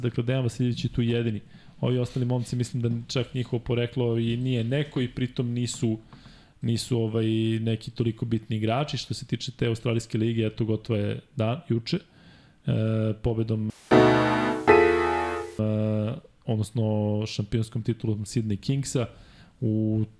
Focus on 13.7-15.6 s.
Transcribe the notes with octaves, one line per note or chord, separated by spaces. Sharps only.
D2 B2 A3 D#4 F#4 A4
E2 F4 G#4 A4 B6 D#7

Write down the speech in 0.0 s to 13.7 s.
dakle Dejan Vasiljević je tu jedini. Ovi ostali momci mislim da čak njihovo poreklo i nije neko i pritom nisu nisu ovaj neki toliko bitni igrači što se tiče te australijske lige, eto gotovo je dan juče. E, pobedom